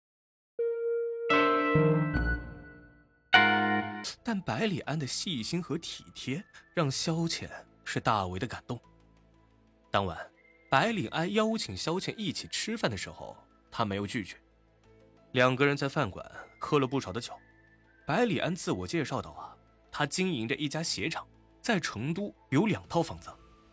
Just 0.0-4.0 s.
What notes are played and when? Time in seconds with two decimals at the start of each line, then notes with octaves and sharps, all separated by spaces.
0.59 A#4
1.30 D4 C5 E5
1.75 D#3 F3
2.14 E1 A#1 F#6
3.34 G#2 F4 A#4 F#5